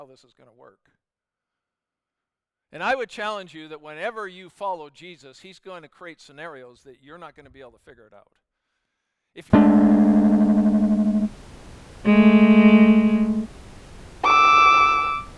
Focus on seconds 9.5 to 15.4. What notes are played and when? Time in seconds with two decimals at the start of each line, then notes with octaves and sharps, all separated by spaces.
9.53 G#3 A3 D4
12.05 G#3 A3
14.24 D6 E6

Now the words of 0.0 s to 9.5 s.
this is going to work. And I would challenge you that whenever you follow Jesus, he's going to create scenarios that you're not going to be able to figure it out. If